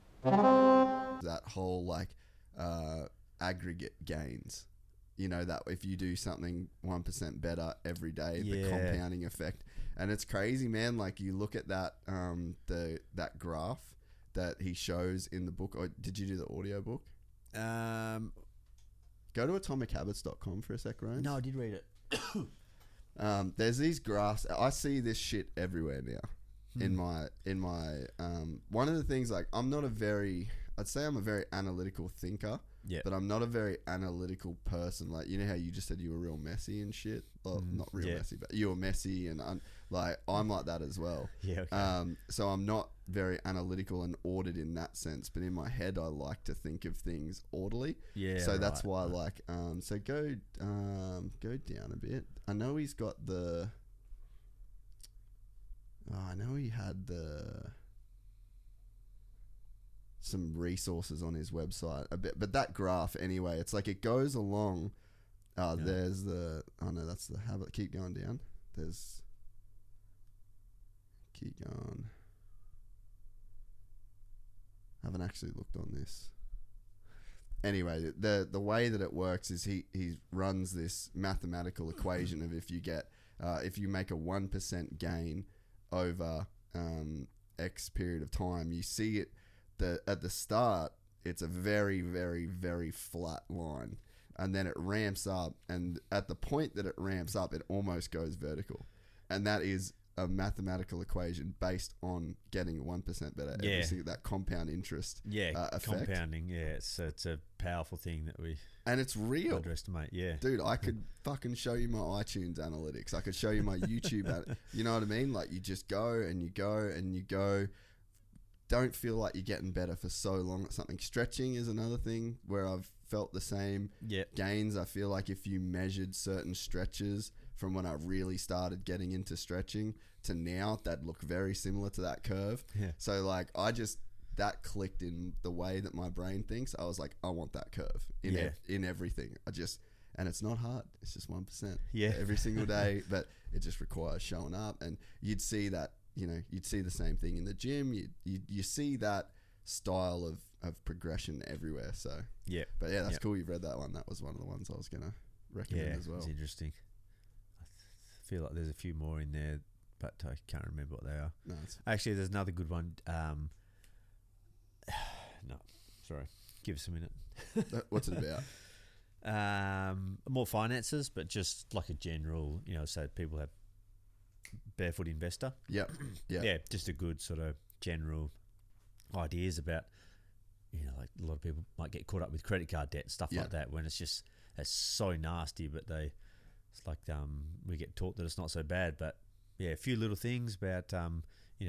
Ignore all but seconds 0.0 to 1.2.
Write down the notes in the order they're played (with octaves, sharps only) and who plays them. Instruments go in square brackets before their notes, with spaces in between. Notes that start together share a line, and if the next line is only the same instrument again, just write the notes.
[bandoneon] C3
G3
G#3
C4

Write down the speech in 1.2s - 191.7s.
that whole like uh, aggregate gains. You know that if you do something one percent better every day, the compounding effect, and it's crazy, man. Like you look at that um, the that graph that he shows in the book. Or did you do the audio book? Um, Go to atomichabits.com for a sec, Ryan. no, I did read it. Um, there's these graphs. I see this shit everywhere now. In my in my um, one of the things like I'm not a very I'd say I'm a very analytical thinker. Yeah. But I'm not a very analytical person. Like you know how you just said you were real messy and shit. Well, not real yeah. messy, but you were messy and un- like I'm like that as well. Yeah, okay. Um, so I'm not very analytical and ordered in that sense. But in my head, I like to think of things orderly. Yeah, So that's right, why like um, so go um, go down a bit. I know he's got the. Oh, I know he had the some resources on his website a bit, but that graph anyway, it's like it goes along. Uh, There's the oh no, that's the habit. Keep going down. There's keep going. haven't actually looked on this. Anyway, the the way that it works is he he runs this mathematical equation of if you get uh, if you make a one percent gain over um, X period of time, you see it the at the start it's a very very very flat line, and then it ramps up, and at the point that it ramps up, it almost goes vertical, and that is a mathematical equation based on getting one percent better. Yeah. Every single, that compound interest. Yeah, uh, effect. compounding. Yeah, it's it's a powerful thing that we and it's real. underestimate. Yeah, Dude, I could fucking show you my iTunes analytics. I could show you my YouTube. you know what I mean? Like you just go and you go and you go. Don't feel like you're getting better for so long at something. Stretching is another thing where I've felt the same Yeah. gains. I feel like if you measured certain stretches from when I really started getting into stretching to now, that'd look very similar to that curve. Yeah. So like I just that clicked in the way that my brain thinks. I was like, I want that curve in Yeah. ev- in everything. I just and it's not hard. It's just one percent. Yeah. every single day, but it just requires showing up. And you'd see that. You know, you'd see the same thing in the gym. You you, you see that style of of progression everywhere. So Yeah. but yeah, that's Yeah. cool. You've read that one. That was one of the ones I was gonna recommend Yeah, as well. it's interesting. I feel like there's a few more in there, but I can't remember what they are. No, Actually, there's another good one. Um, no, sorry. Give us a minute. What's it about? Um, more finances, but just like a general, you know, so people have barefoot investor. Yep. Yeah. Yeah, just a good sort of general ideas about, you know, like a lot of people might get caught up with credit card debt and stuff like that when it's just it's so nasty, but they it's like um we get taught that it's not so bad, but yeah, a few little things about um you